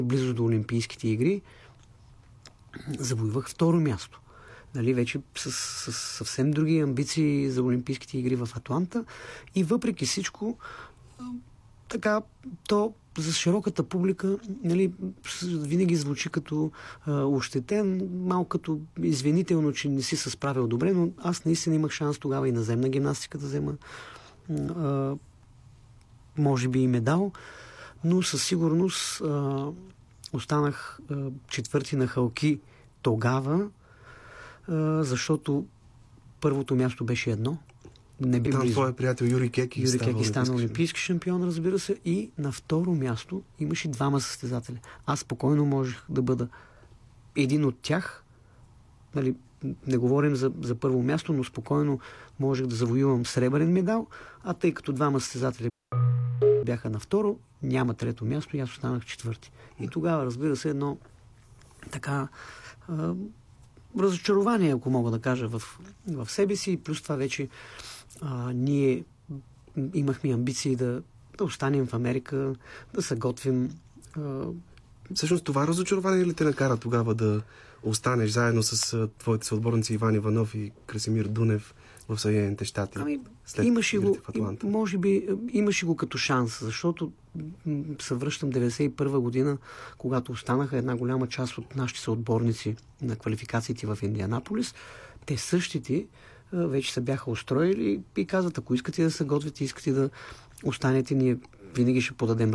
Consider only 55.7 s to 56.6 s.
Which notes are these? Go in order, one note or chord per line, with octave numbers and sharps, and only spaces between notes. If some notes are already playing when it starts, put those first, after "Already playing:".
B2
G#4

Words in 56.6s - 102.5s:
бяха на второ, няма трето място и аз останах четвърти. И тогава, разбира се, едно така а, разочарование, ако мога да кажа, в, в себе си. Плюс това вече а, ние имахме амбиции да, да останем в Америка, да се готвим. Всъщност това разочарование ли те накара тогава да останеш заедно с твоите съотборници Иван Иванов и Красимир Дунев в Съединените щати? Ами, имаше го, може би, имаше го като шанс, защото се връщам 91 година, когато останаха една голяма част от нашите съотборници на квалификациите в Индианаполис. Те същите вече се бяха устроили и казват, ако искате да се готвите, искате да останете, ние винаги ще подадем